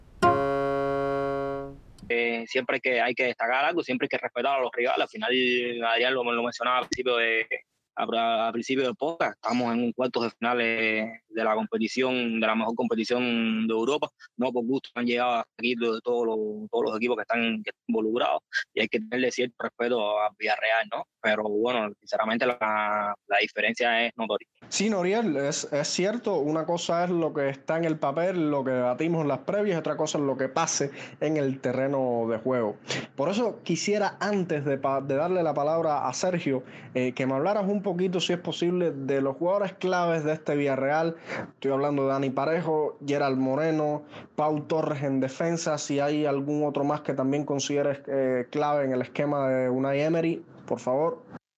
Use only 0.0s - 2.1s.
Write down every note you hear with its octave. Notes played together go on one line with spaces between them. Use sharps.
C#3 F4